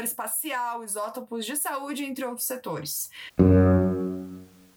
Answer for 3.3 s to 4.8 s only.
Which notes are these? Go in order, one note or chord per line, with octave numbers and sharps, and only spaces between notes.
F#2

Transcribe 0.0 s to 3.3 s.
espacial, isótopos de saúde, entre outros setores.